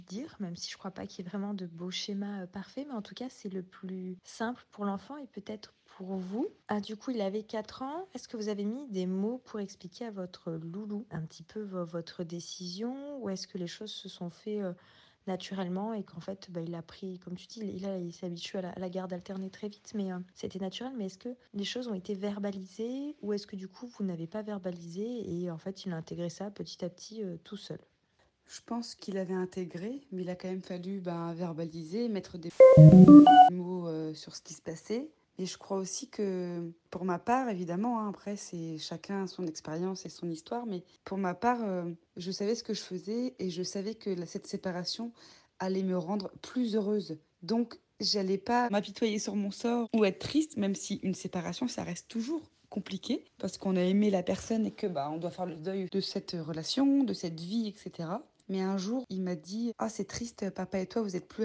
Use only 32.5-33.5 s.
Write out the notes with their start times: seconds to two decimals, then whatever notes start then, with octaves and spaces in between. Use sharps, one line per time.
32.60 C5
32.77 D#3
32.92 F#3
33.08 D4
33.27 F#5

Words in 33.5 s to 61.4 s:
mots euh, sur ce qui se passait. Et je crois aussi que, pour ma part, évidemment, hein, après, c'est chacun son expérience et son histoire, mais pour ma part, je savais ce que je faisais et je savais que cette séparation allait me rendre plus heureuse. Donc, j'allais pas m'apitoyer sur mon sort ou être triste, même si une séparation, ça reste toujours compliqué parce qu'on a aimé la personne et que bah on doit faire le deuil de cette relation, de cette vie, etc. Mais un jour, il m'a dit ah c'est triste, papa et toi vous êtes plus